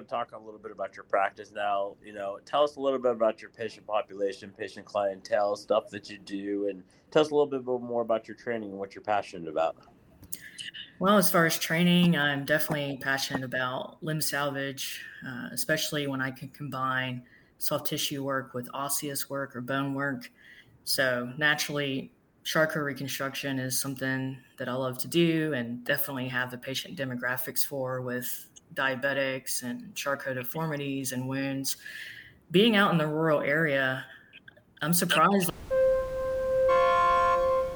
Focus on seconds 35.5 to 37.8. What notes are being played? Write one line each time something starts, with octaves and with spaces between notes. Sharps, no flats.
C5
F4 C#6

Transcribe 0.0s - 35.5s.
talk a little bit about your practice now. You know, tell us a little bit about your patient population, patient clientele, stuff that you do, and tell us a little bit more about your training and what you're passionate about. Well, as far as training, I'm definitely passionate about limb salvage, uh, especially when I can combine soft tissue work with osseous work or bone work. So naturally, Charcot reconstruction is something that I love to do and definitely have the patient demographics for with diabetics and Charcot deformities and wounds. Being out in the rural area, I'm surprised